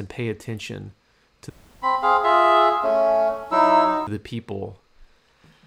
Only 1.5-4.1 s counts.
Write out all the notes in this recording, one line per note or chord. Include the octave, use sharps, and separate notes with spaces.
C4 B5
C4 G#4 F5
F4 G#4 E5
A3 C#4
F#3 D#4 E4 E6
D#4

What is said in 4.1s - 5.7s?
the people